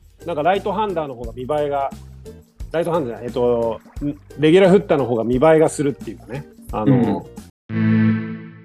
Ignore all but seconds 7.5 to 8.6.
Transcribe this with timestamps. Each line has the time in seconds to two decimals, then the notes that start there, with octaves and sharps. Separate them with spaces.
7.69 A2
7.73 E3
7.76 A3